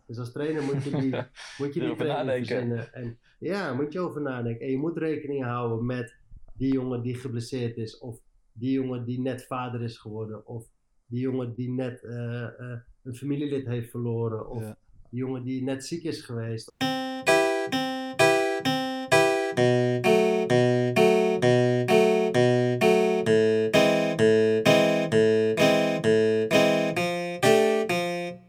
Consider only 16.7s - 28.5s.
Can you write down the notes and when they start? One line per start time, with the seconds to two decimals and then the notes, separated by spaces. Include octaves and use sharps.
16.81 C4
17.27 E4 G4 B4
17.73 C4
18.19 E4 G4 B4
18.65 C4
19.12 E4 G4 B4
19.57 B2
20.04 F#3 A3
20.50 B2
20.97 F#3 A3
21.43 B2
21.89 F#3 A3
22.35 B2
22.81 F#3 A3
23.27 A2
23.74 E3 G#3 C4
24.19 A2
24.66 E3 G#3 C4
25.12 A2
25.58 E3 G#3 C4
26.04 A2
26.51 E3 G#3 C4
26.97 F3
27.43 A3 D4 G4
27.90 F3